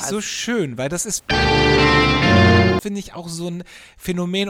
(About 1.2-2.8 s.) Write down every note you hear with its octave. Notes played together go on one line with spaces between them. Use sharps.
C#2 A#2 D3 G4 G5
C4
F#2 A#2 D#3 A3 F4